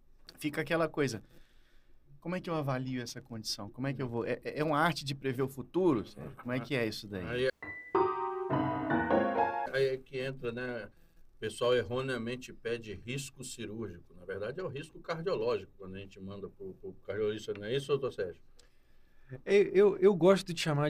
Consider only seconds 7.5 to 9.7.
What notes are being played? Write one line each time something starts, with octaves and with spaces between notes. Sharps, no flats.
B6
F#4 G4 A#5 C6 D6 D#6
F#1 C2 G#2 D#5 B5
E2 A#3 A#4 F#6 A6 A#6
G#3 A#3 C4 F4 C#5 G5
A#4 C#5 F5 G#5 A5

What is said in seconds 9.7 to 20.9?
aí é que entra, né? O pessoal erroneamente pede risco cirúrgico. Na verdade, é o risco cardiológico quando a gente manda para o cardiologista. Não é isso, doutor Sérgio? Eu, eu, eu gosto de chamar